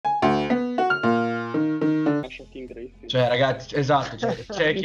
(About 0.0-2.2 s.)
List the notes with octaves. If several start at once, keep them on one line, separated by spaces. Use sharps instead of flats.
G#5
D2
B3
F#4
F6
A#2
D#3
D#3
D3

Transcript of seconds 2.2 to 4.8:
a Shaquille Griffin. Cioè, ragazzi, esatto, c'è, c'è chi